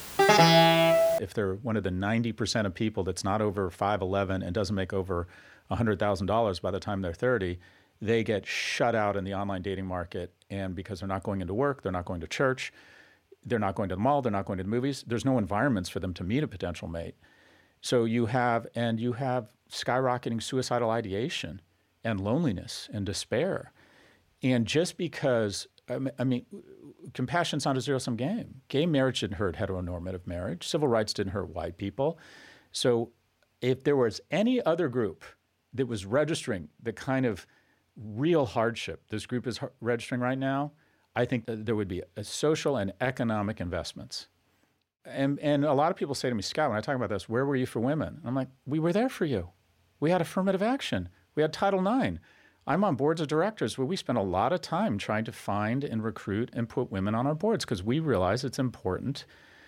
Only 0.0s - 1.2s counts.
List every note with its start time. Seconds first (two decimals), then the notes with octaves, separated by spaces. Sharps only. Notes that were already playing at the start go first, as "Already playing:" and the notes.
0.19 G4
0.29 G#3
0.38 E3